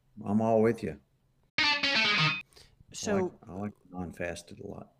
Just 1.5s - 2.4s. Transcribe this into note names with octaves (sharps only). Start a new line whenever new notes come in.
D#4
D4
C#4
A3
G#3
D#3